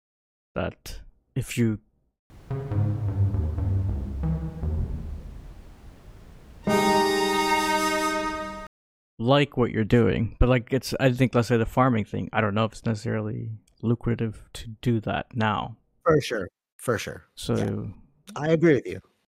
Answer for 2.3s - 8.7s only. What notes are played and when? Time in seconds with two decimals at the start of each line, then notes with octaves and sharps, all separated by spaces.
2.51 C#3
2.71 G#2
3.08 G2
3.34 D#2
3.58 G2
3.89 C#2
4.23 E3
4.63 D#2
4.78 F1
6.67 G3 G#3 D#4 G4 A#5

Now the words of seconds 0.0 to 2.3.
that if you